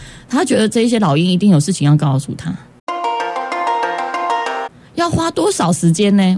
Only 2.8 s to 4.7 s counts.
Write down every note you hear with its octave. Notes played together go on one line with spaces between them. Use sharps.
F4
A#4
F3
C4
F4
A#4
F3
C4
F4
A#4
C3